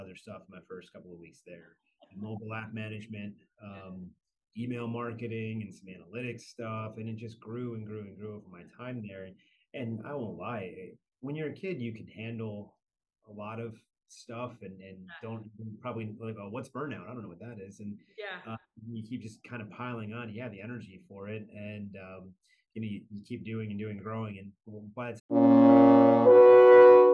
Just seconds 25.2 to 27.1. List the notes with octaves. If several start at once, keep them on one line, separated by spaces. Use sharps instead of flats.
A#2 C#4
D4 F#4 B4